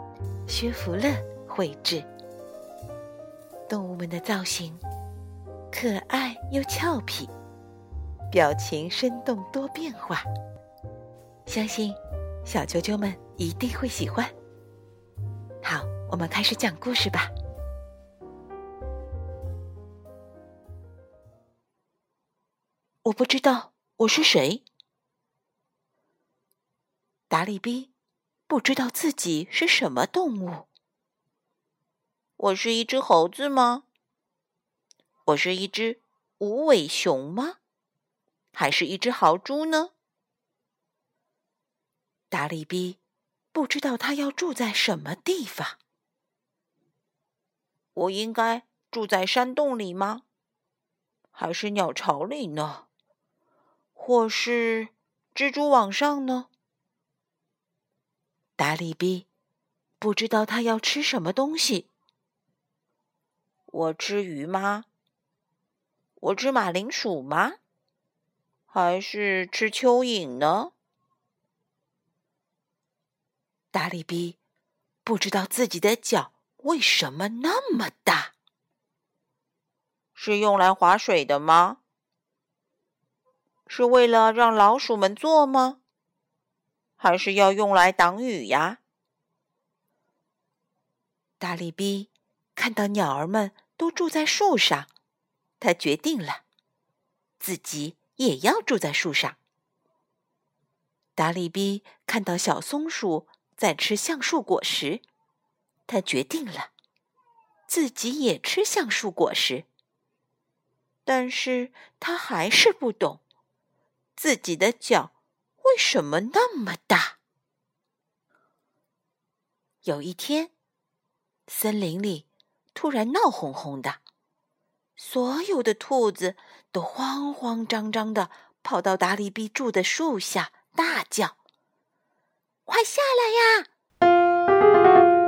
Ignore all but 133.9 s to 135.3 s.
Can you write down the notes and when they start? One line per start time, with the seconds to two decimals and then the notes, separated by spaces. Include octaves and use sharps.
134.02 F4
134.48 G4
134.61 G#4
134.74 F4
134.84 F#4
134.95 F4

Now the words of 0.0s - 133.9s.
薛福勒绘制，动物们的造型可爱又俏皮，表情生动多变化，相信小啾啾们一定会喜欢。好，我们开始讲故事吧。我不知道我是谁，达利比。不知道自己是什么动物。我是一只猴子吗？我是一只无尾熊吗？还是一只豪猪呢？达利比不知道他要住在什么地方。我应该住在山洞里吗？还是鸟巢里呢？或是蜘蛛网上呢？达利比不知道他要吃什么东西。我吃鱼吗？我吃马铃薯吗？还是吃蚯蚓呢？达利比不知道自己的脚为什么那么大。是用来划水的吗？是为了让老鼠们坐吗？还是要用来挡雨呀？达利比看到鸟儿们都住在树上，他决定了，自己也要住在树上。达利比看到小松鼠在吃橡树果实，他决定了，自己也吃橡树果实。但是他还是不懂自己的脚。为什么那么大？有一天，森林里突然闹哄哄的，所有的兔子都慌慌张张的跑到达利比住的树下，大叫：“快下来呀，